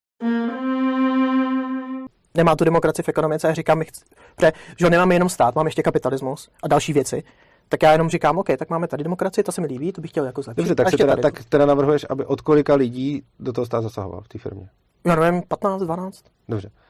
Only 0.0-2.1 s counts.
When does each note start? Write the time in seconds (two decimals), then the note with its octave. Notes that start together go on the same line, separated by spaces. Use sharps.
0.22 A#3
0.54 C4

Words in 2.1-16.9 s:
nemá tu demokracii v ekonomice a říkám, chci, že, že nemáme jenom stát, máme ještě kapitalismus a další věci. Tak já jenom říkám, OK, tak máme tady demokracii, to se mi líbí, to bych chtěl jako zlepšit. Dobře, tak, se teda, tak teda navrhuješ, aby od kolika lidí do toho stát zasahoval v té firmě? Já nevím, 15, 12. Dobře.